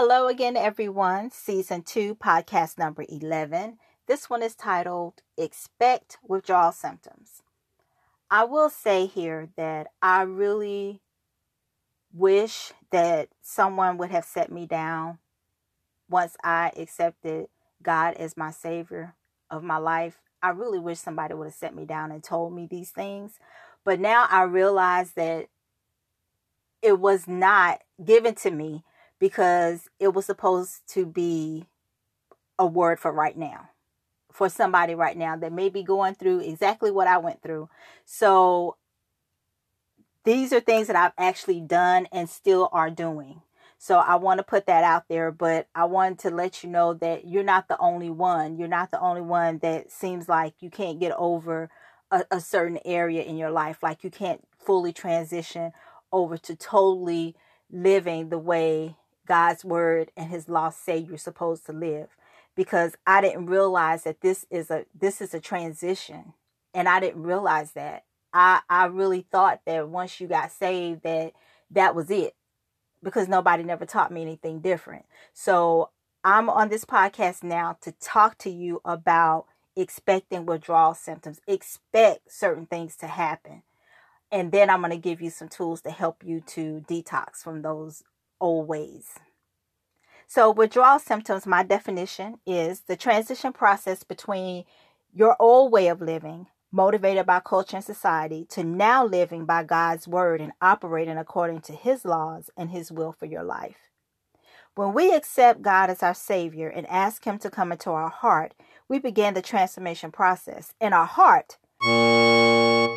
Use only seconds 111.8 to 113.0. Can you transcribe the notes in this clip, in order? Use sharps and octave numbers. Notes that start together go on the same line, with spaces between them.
A#2 C#6